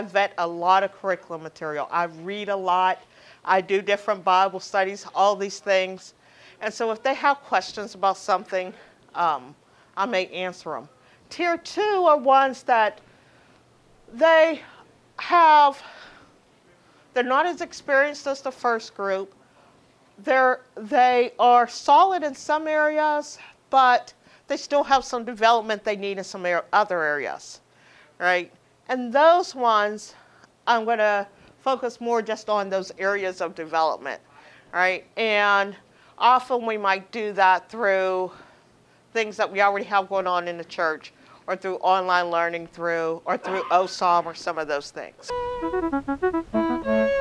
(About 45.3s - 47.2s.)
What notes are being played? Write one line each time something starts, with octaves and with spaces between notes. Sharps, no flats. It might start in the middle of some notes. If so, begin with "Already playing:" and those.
Already playing: B4
E4
F#4
E4
C#4
C#4
F#4
E4
A3 E4
B3
A3 C#5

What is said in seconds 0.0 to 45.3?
vet a lot of curriculum material. I read a lot. I do different Bible studies, all these things. And so if they have questions about something, um, I may answer them. Tier two are ones that they have they're not as experienced as the first group. They're, they are solid in some areas, but they still have some development they need in some other areas, right? And those ones, I'm going to focus more just on those areas of development, right? And often we might do that through things that we already have going on in the church or through online learning through or through OSOM or some of those things,